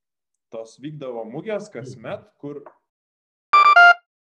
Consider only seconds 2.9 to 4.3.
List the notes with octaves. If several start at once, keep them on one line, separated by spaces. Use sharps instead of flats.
D6
D6
F5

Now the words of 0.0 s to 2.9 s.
Tos vykdavo mugės kasmet, kur,